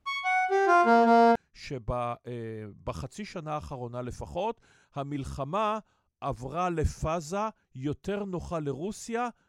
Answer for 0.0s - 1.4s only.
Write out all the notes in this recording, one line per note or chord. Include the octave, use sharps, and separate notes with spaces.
C#6
F#5
G4
F4
A#3
A#3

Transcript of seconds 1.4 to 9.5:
שבחצי אה, שנה האחרונה לפחות, המלחמה עברה לפאזה יותר נוחה לרוסיה,